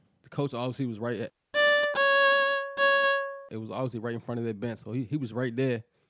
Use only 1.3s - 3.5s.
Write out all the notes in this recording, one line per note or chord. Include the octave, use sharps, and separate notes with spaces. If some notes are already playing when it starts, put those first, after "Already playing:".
D5
C#5
C#5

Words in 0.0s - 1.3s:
the coach obviously was right.